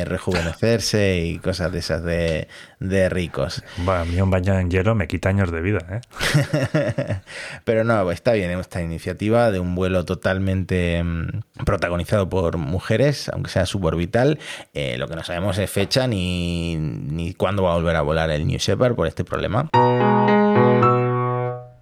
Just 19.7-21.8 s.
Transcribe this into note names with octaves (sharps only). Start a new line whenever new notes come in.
B2 A#5
G#3
G#3
B2
B2 E6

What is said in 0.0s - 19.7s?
rejuvenecerse y cosas de esas de, de ricos. A mí un baño en hielo me quita años de vida. ¿eh? Pero no, está bien esta iniciativa de un vuelo totalmente mm, protagonizado por mujeres, aunque sea suborbital. Eh, lo que no sabemos es fecha ni, ni cuándo va a volver a volar el New Shepard por este problema